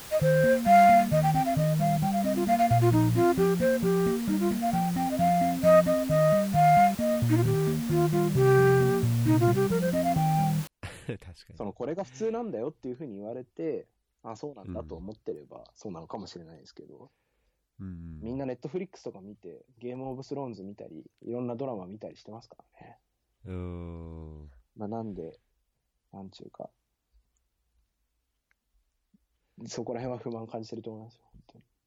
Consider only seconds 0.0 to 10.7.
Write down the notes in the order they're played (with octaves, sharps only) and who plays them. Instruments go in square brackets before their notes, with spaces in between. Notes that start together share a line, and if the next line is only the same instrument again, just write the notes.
[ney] D#5
[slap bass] D#3 [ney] C5
[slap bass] A#3
[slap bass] G3 [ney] F5
[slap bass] A#3
[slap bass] D#3 [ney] D#5
[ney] G5
[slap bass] C4 [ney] G5
[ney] F5
[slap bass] D#3 [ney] D#5
[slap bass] G3 [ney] F5
[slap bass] G3 [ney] G5
[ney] F5
[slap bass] C4 [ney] D#5
[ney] F4
[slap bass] A#3 [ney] F5
[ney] F5
[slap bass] A#2 [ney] F5
[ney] F4
[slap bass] F3 [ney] D#4
[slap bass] C4 [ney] F4
[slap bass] F3 [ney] G4
[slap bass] A#3 [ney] C5
[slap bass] F3 [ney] G4
[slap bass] A#3
[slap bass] G3 [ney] D#4
[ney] F4
[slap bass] A#3
[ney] F5
[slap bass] F3 [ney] G5
[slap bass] C4 [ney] G5
[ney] D#5
[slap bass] F3 [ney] F5
[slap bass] C4
[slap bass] F3 [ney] D#5
[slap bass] C4 [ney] D#5
[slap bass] D#3 [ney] D#5
[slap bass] G3
[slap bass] D#3 [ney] F5
[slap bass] G3
[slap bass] A#3 [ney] D#5
[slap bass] A#2
[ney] D#4
F4
[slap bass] D#3 [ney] G4
[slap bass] A#3
[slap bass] D#3 [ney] F4
[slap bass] G3 [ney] F4
[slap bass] C3 [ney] G4
[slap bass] F3
A#3
A#2
[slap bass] C3 [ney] D#4
[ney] F4
[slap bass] G3
[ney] G4
[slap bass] F3 [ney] A#4
[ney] C5
[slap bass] C4 [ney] D#5
[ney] F5
[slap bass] D#3 [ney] G5
[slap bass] G3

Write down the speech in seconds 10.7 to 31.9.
確かに。その、これが普通なんだよっていうふうに言われて、あ、そうなんだと思ってれば、そうなのかもしれないですけど、うん。みんなネットフリックスとか見て、ゲームオブスローンズ見たり、いろんなドラマ見たりしてますからね。うん。まあ、なんで、なんちゅうか、そこら辺は不満感じてると思いますよ、本当に。